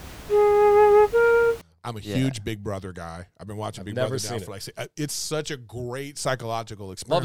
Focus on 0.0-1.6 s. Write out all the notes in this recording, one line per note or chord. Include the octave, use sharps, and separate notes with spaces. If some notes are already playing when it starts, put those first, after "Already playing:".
G#4
A#4